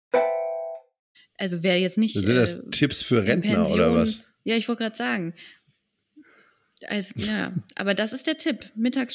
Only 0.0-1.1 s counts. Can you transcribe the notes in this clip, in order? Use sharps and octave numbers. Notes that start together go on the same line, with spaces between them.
B4 C5 E5 F#5 G5 A5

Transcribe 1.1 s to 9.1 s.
also wer jetzt nicht. Sind das äh, Tipps für Rentner oder Pension- was? Ja, ich wollte gerade sagen. Also, ja, aber das ist der Tipp, mittags